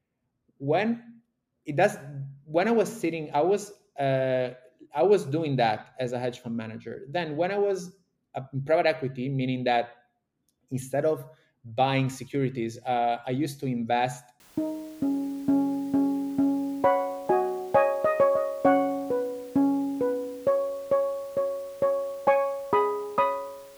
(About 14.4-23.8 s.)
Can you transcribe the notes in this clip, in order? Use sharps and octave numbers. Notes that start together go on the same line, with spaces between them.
D#4
C#4
C#4
C#4
C#4
C#5 F#5 B5
F#4 D#5 G#5
C#5 D#5 G#5
D#5
C#5
D#5
C#4 C#5 F#5
B4
C#4
B4
C#5
C#5
C#5
C#5
C#5 G#5 C#6
G#4 B5 D#6
C#5 B5 D#6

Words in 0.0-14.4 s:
When it does, when I was sitting, I was uh, I was doing that as a hedge fund manager. Then when I was in private equity, meaning that instead of buying securities, uh, I used to invest